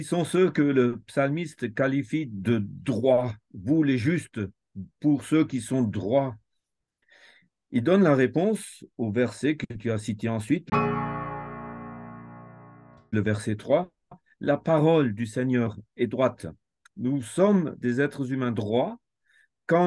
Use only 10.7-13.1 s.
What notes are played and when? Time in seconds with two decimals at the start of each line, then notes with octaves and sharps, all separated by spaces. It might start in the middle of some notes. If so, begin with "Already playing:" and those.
10.72 A#1 D3 G#4 C#6 E6 D#7